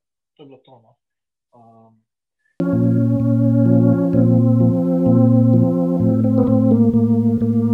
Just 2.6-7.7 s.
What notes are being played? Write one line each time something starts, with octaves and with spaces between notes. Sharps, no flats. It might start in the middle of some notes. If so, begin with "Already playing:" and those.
Already playing: F3 C#4
A#2
A#2
F3
A#2 C4
F3
A#2
F3
A2 C4
C4
B3
A2 C4
A#3
A2 A#3
A2 A#3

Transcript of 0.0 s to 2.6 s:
to. Je bilo to no. um,